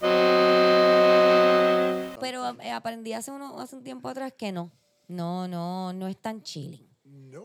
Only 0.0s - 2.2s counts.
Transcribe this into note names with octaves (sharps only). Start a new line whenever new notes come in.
F#3 C4 D#5